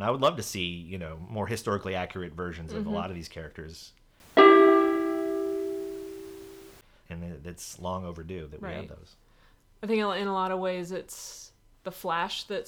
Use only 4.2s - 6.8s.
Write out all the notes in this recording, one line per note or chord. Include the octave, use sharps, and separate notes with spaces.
E4 G4 E5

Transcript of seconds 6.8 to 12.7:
and it's long overdue that we Right. have those. I think in a lot of ways it's the flash that